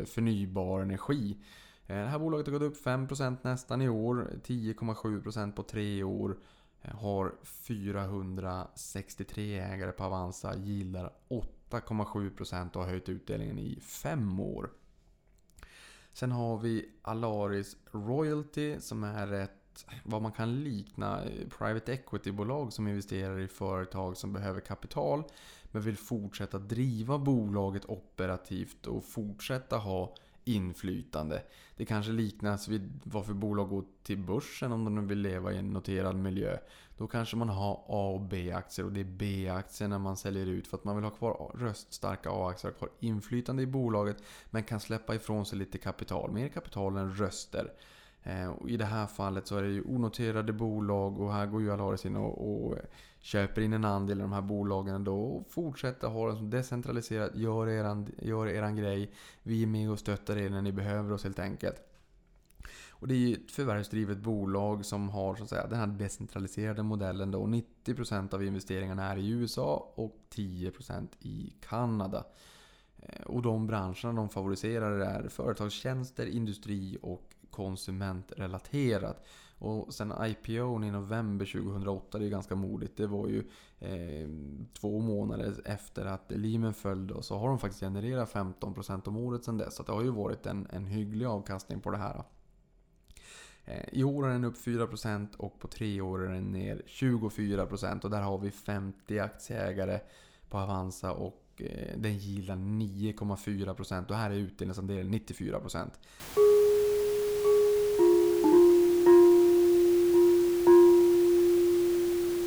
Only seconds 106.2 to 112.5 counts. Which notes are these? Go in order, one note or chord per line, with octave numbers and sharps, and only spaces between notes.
G#4
G#4
F4
D#4
F4
F4
F4
F4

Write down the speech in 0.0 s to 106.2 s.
förnybar energi. Eh, det här bolaget har gått upp 5% nästan i år, 10,7% på tre år. Eh, har 463 ägare på Avanza, gillar 8,7% och har höjt utdelningen i 5 år. Sen har vi Alaris Royalty som är ett vad man kan likna private equity-bolag som investerar i företag som behöver kapital men vill fortsätta driva bolaget operativt och fortsätta ha inflytande. Det kanske liknas vid varför bolag går till börsen om de vill leva i en noterad miljö. Då kanske man har A och B-aktier och det är B-aktierna man säljer ut för att man vill ha kvar röststarka A-aktier, ha kvar inflytande i bolaget men kan släppa ifrån sig lite kapital. Mer kapital än röster. Eh, I det här fallet så är det ju onoterade bolag och här går ju Alaris in och, och köper in en andel i de här bolagen då och fortsätter ha den som decentraliserat. Gör eran, gör eran grej. Vi är med och stöttar er när ni behöver oss helt enkelt. Och det är ju ett förvärvsdrivet bolag som har så att säga, den här decentraliserade modellen då. 90% av investeringarna är i USA och 10% i Kanada. Eh, och de branscherna de favoriserar är företagstjänster, industri och konsumentrelaterat. Och sen IPO i november 2008, det är ganska modigt. Det var ju eh, två månader efter att Lehman föll då, så har de faktiskt genererat 15% om året sen dess. Så det har ju varit en, en hygglig avkastning på det här. Eh, I år är den upp 4% och på tre år är den ner 24% och där har vi 50 aktieägare på Avanza och eh, den gillar 9,4% och här är utdelningsandelen 94%.